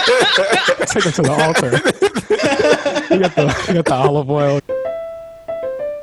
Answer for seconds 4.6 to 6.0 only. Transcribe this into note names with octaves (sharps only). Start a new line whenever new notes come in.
C5
E5
E5
C5
D5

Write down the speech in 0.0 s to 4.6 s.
it to the altar. You got the you got the olive oil.